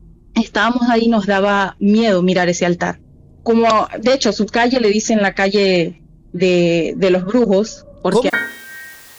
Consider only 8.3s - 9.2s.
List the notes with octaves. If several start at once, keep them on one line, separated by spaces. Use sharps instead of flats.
G6 A#6 C#7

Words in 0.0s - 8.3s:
estábamos ahí nos daba miedo mirar ese altar. Como, de hecho, su calle le dicen la calle de, de los brujos, porque ¿Cómo?